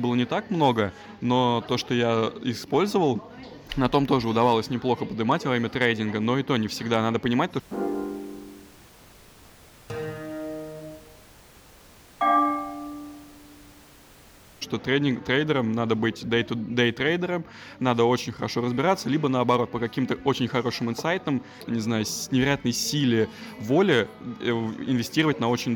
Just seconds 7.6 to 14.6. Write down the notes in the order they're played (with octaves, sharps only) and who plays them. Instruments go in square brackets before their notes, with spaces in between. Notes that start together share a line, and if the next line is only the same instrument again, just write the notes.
[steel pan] G#3 B3 D4 F4 G4 A#4
[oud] D#3
[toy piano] D4 D5 F5 G5 D6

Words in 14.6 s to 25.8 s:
что трейдинг, трейдером надо быть day-to-day трейдером, надо очень хорошо разбираться, либо наоборот, по каким-то очень хорошим инсайтам, не знаю, с невероятной силе воли э, инвестировать на очень